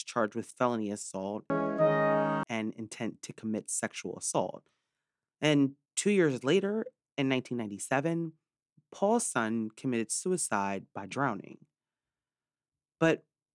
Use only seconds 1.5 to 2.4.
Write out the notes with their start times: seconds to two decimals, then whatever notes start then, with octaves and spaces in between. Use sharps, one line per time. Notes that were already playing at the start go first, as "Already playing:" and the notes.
Already playing: E3 G#3 C#4
1.78 D#3 G#3 C#4 D#5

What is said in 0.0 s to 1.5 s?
charged with felony assault